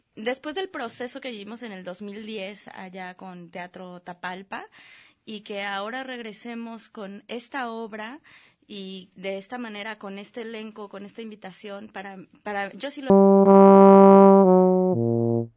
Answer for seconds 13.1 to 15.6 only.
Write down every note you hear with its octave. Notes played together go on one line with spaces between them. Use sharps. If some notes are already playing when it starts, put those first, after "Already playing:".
Already playing: G3
G3
F#3
A#2